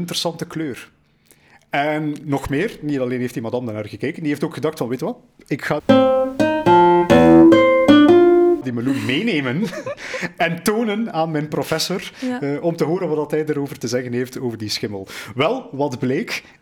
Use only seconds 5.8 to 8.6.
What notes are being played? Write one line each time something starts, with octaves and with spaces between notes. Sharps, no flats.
C4
D#4
F3
E2
C5
D4
F4